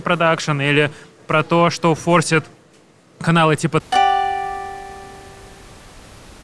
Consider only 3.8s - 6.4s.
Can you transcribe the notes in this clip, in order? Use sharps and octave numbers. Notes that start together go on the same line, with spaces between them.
G4 D5 F#5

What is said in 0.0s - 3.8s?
production или про то, что форсит каналы типа